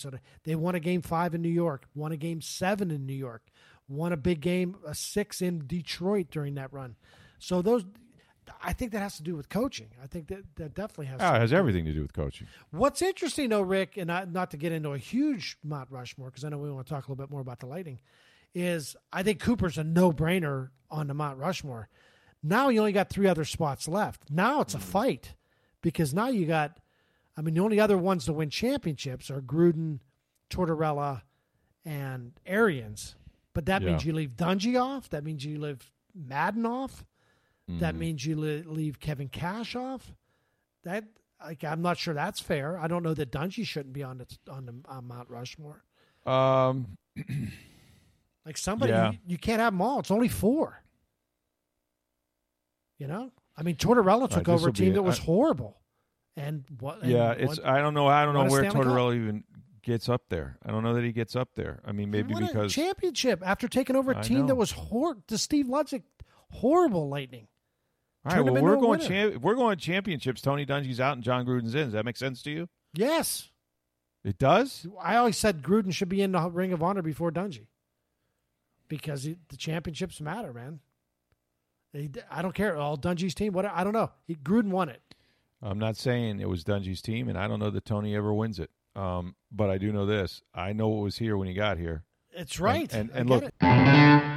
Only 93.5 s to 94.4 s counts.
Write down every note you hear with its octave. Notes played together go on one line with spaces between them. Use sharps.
F2
B2
F2
C#3
D3